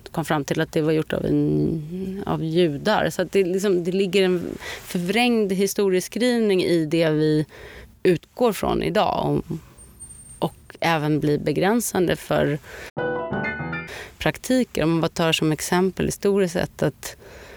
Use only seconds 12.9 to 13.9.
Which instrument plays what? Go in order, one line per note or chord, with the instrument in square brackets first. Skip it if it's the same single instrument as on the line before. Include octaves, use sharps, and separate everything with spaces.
[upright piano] A#1 D#3 B4 F#6
E5 B5
D#1 D2 G3 A3 F#6
F#6 A6 C7 D#7
E2
F6 A6 D7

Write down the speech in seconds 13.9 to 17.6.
praktiker. Om man bara tar som exempel historiskt sett att